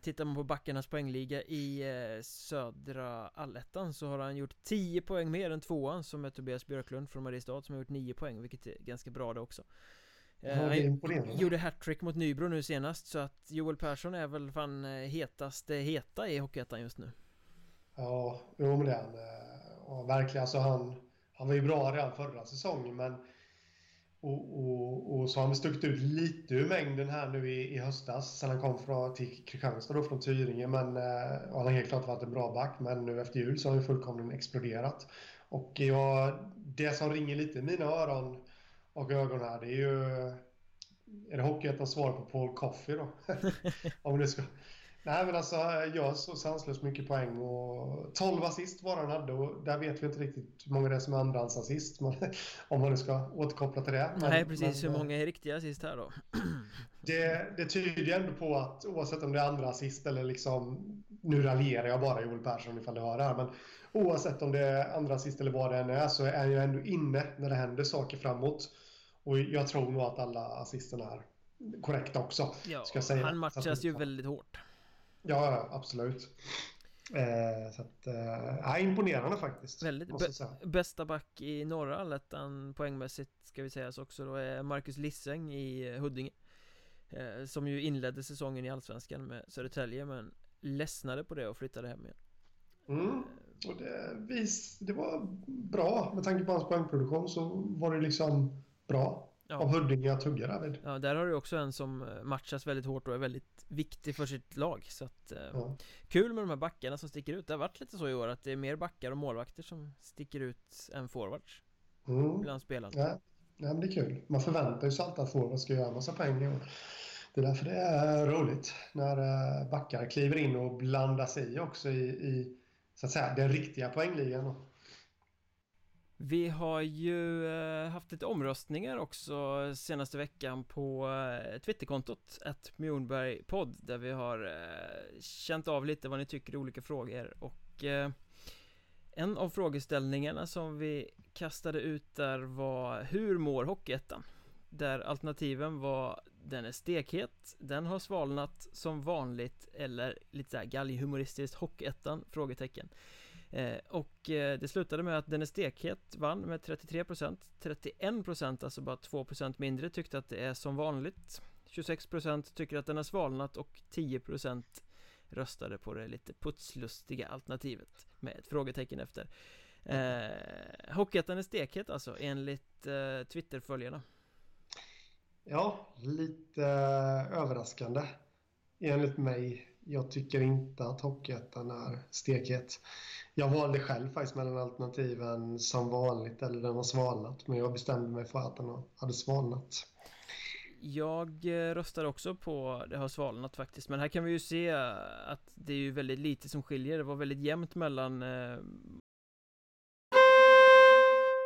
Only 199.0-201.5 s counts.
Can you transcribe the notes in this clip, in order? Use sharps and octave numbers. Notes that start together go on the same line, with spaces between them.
C5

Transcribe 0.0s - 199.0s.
Tittar man på backarnas poängliga i eh, södra allettan så har han gjort 10 poäng mer än tvåan som är Tobias Björklund från Mariestad som har gjort 9 poäng vilket är ganska bra det också Eh, Ja, han imponerande. gjorde hattrick mot Nybro nu senast så att Joel Persson är väl fan eh, hetaste heta i Hockeyettan just nu Ja, jo men det är han. eh, Och verkligen, alltså han, han var ju bra redan förra säsongen men och, och, och så har han stuckit ut lite ur mängden här nu i, i höstas sen han kom från, till Kristianstad då från Tyringe. Men, eh, han har helt klart varit en bra back men nu efter jul så har han fullkomligen exploderat. Och jag, det som ringer lite i mina öron och ögon här det är ju är det Hockeyettans svar på Paul Coffey då? Om det ska... Nej men alltså gör så sanslöst mycket poäng och 12 assist var han hade och där vet vi inte riktigt hur många det är som är andrahandsassist om man nu ska återkoppla till det. Men, Nej precis, men, hur många är riktiga sist här då? Det, det tyder ju ändå på att oavsett om det är andra assist eller liksom nu raljerar jag bara Joel Persson ifall du hör det här men oavsett om det är andra assist eller vad det än är så är ju ändå inne när det händer saker framåt. Och jag tror nog att alla assisterna är korrekta också. Ja, ska jag säga. han matchas ju väldigt hårt Ja, absolut. Eh, så att, eh, imponerande faktiskt. Väldigt. Bästa back i norra allettan poängmässigt ska vi säga så också då är Marcus Lisseng i eh, Huddinge eh, Som ju inledde säsongen i Allsvenskan med Södertälje men ledsnade på det och flyttade hem igen Mm. Och det, vis, det var bra. Med tanke på hans poängproduktion så var det liksom bra Ja. av Huddinge att hugga därvid. Ja, där har du också en som eh, matchas väldigt hårt och är väldigt viktig för sitt lag så att eh, Ja. Kul med de här backarna som sticker ut Det har varit lite så i år att det är mer backar och målvakter som sticker ut än forwards Mm. bland spelarna Ja. ja, men det är kul. Man förväntar sig alltid att forwards ska göra en massa poäng. Och det är därför det är roligt när eh, backar kliver in och blandar sig också i, i så att säga, den riktiga poängligan. Vi har ju eh, haft lite omröstningar också senaste veckan på eh, Twitterkontot att podd där vi har eh, känt av lite vad ni tycker i olika frågor och en av frågeställningarna som vi kastade ut där var Hur mår Hockeyettan? Där alternativen var Den är stekhet Den har svalnat som vanligt Eller lite såhär galghumoristiskt Hockeyettan? Frågetecken. Eh, Och eh, det slutade med att Den är stekhet vann med 33% 31% alltså bara 2% mindre tyckte att det är som vanligt. 26% tycker att den har svalnat och 10% röstade på det lite putslustiga alternativet med ett frågetecken efter. Eh, Hockeyettan är stekhet alltså enligt eh, Twitterföljarna. Ja, lite eh, överraskande enligt mig. Jag tycker inte att Hockeyettan är stekhet. Jag valde själv faktiskt mellan alternativen som vanligt eller den har svalnat. Men jag bestämde mig för att den hade svalnat. Jag eh, röstar också på det har svalnat faktiskt Men här kan vi ju se att det är ju väldigt lite som skiljer Det var väldigt jämnt mellan eh,